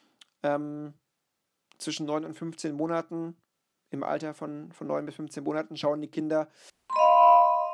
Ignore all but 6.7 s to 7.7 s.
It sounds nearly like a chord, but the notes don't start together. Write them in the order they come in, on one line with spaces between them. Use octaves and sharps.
C6 B5 D#5 F5